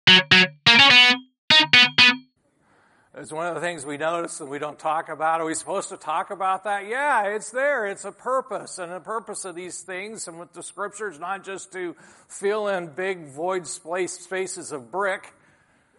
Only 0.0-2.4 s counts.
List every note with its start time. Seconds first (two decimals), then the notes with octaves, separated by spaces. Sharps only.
0.08 F#3
0.32 F#3
0.67 A#3
0.79 C#4
0.91 B3
1.51 D#4
1.74 B3
1.99 B3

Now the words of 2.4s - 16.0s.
It's one of the things we notice and we don't talk about. Are we supposed to talk about that? Yeah, it's there. It's a purpose. And the purpose of these things and with the scriptures, not just to fill in big void spaces of brick,